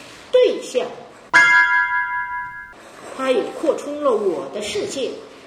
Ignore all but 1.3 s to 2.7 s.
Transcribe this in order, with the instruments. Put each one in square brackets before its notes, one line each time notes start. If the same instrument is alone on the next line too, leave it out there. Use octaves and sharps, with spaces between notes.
[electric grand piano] B5 F6 G6 G#6 C7